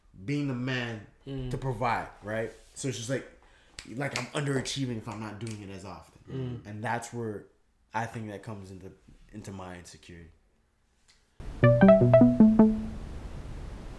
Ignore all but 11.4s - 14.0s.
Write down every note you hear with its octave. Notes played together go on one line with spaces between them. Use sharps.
B2 D5
G3 G5
E5
B2
E5
B3
A3
A3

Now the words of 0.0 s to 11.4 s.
being the man Mm. to provide, right? So it's just like like I'm underachieving if I'm not doing it as often, Mm. and that's where I think that comes into into my insecurity.